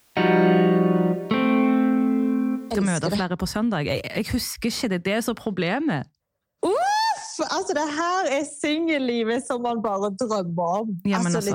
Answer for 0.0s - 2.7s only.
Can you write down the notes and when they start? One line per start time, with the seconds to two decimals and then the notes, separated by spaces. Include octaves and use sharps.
0.17 F3 G3 D#4 F#4
1.31 A3 C4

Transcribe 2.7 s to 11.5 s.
skal møte flere på søndag. Jeg, jeg husker ikke, det det er så problemet. Uff! Altså, det her er singellivet som man bare drømmer om. Ja, altså, altså,